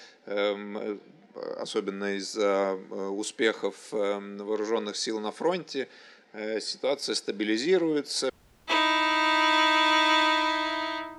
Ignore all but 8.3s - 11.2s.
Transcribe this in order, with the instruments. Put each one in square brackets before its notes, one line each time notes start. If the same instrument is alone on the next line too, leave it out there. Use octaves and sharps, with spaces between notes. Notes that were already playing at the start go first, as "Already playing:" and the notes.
[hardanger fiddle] D#4 E4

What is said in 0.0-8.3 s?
эм, особенно из-за э, успехов эм, вооруженных сил на фронте, э, ситуация стабилизируется.